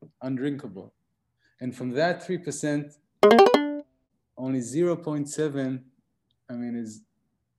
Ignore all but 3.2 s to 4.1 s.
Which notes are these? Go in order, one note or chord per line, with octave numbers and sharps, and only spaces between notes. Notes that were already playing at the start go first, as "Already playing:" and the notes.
G#3
A#3
G4
B4
D4